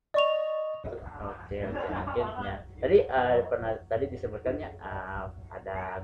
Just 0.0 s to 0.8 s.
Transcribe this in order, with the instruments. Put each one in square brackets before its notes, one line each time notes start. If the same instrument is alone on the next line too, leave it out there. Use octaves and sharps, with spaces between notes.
[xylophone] D5 C#6 F7 [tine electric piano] D#5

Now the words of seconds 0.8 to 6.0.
gitu Oke mungkin ya. Tadi uh, pernah tadi disebutkannya uh, ada